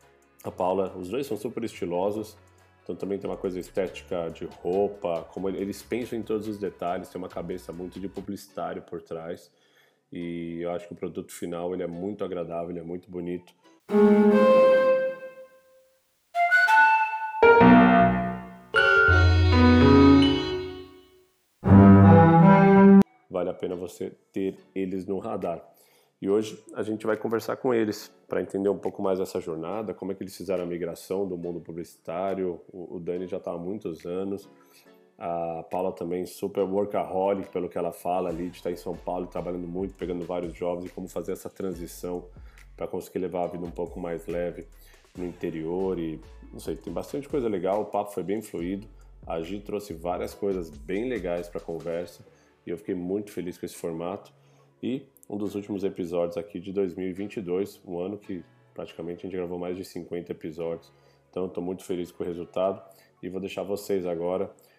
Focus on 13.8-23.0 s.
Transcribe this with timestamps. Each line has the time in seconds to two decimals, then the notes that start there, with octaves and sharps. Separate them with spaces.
13.90 G#3 A3
14.33 C5
16.35 F5
16.51 F#6
16.68 A5
17.43 A#4
17.61 B1
18.74 G4 A4 C#5 F6 F#6
19.08 F2 D#4 F#4
19.52 B3
19.81 C#3
20.22 F#7
21.65 G2
22.03 E3
22.39 G3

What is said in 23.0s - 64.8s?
Vale a pena você ter eles no radar. E hoje a gente vai conversar com eles para entender um pouco mais essa jornada, como é que eles fizeram a migração do mundo publicitário. O Dani já está há muitos anos, a Paula também, super workaholic, pelo que ela fala ali, de estar em São Paulo trabalhando muito, pegando vários jobs e como fazer essa transição para conseguir levar a vida um pouco mais leve no interior. E não sei, tem bastante coisa legal. O papo foi bem fluido. A Gi trouxe várias coisas bem legais para a conversa e eu fiquei muito feliz com esse formato. E um dos últimos episódios aqui de 2022, um ano que praticamente a gente gravou mais de 50 episódios. Então estou muito feliz com o resultado e vou deixar vocês agora